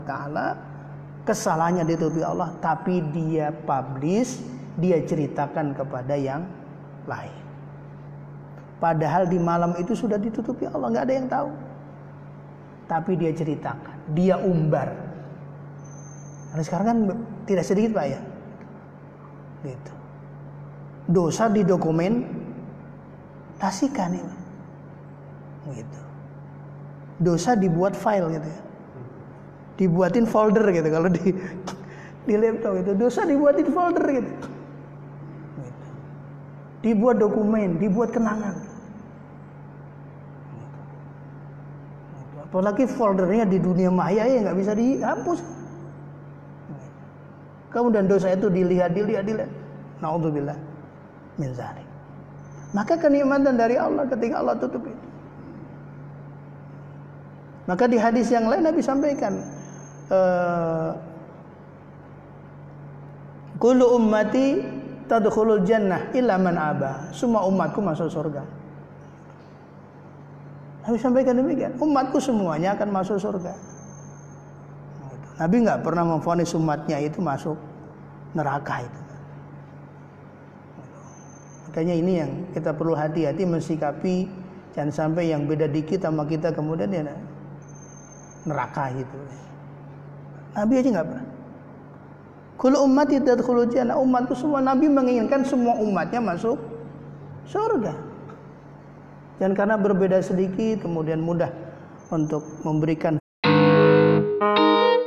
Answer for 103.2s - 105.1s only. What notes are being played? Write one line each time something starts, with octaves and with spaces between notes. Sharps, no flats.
G#2 D#3 D4 B4
G#4
G#3
D#4 A#4
B4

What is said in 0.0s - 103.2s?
taala, kesalahannya ditutupi Allah, tapi dia publish, dia ceritakan kepada yang lain. Padahal di malam itu sudah ditutupi Allah, nggak ada yang tahu. Tapi dia ceritakan, dia umbar, karena sekarang kan tidak sedikit pak ya. Gitu. Dosa didokumentasikan ini. Gitu. Dosa dibuat file gitu ya. Dibuatin folder gitu kalau di di laptop itu dosa dibuatin folder gitu. gitu. Dibuat dokumen, dibuat kenangan. Gitu. Apalagi foldernya di dunia maya ya nggak bisa dihapus. Kemudian dosa itu dilihat, dilihat, dilihat. Naudzubillah min zalik. Maka kenikmatan dari Allah ketika Allah tutup itu. Maka di hadis yang lain Nabi sampaikan, eh, Kullu ummati tadkhulul jannah illa man aba. Semua umatku masuk surga. Nabi sampaikan demikian. Umatku semuanya akan masuk surga. Nabi nggak pernah memfonis umatnya itu masuk neraka itu. Makanya ini yang kita perlu hati-hati mensikapi jangan sampai yang beda dikit sama kita kemudian ya neraka gitu. Nabi aja nggak pernah. Kalau umat itu jannah, umatku semua Nabi menginginkan semua umatnya masuk surga. Dan karena berbeda sedikit kemudian mudah untuk memberikan